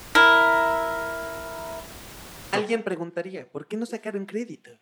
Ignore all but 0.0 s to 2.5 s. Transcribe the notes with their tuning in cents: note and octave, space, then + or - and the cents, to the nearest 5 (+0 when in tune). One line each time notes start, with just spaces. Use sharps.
E4 +0 A#4 +0